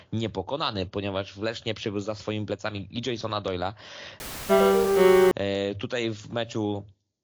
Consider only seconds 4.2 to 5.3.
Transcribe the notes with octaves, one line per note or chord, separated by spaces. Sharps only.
G3 E5
B4
A#4
G4
F#3